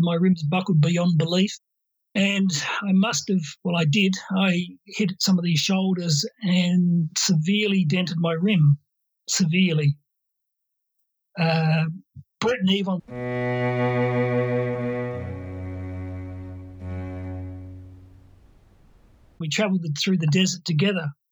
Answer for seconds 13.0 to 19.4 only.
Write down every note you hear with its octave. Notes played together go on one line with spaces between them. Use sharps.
B2
B2
F#2
F#2